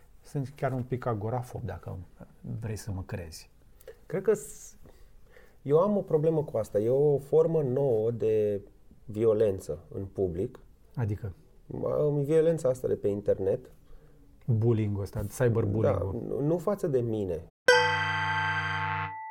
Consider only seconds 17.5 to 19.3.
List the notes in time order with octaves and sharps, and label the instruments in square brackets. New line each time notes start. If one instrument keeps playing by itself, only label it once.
[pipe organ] G2 D#3 [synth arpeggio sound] B4 [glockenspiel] A5 B6 [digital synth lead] G6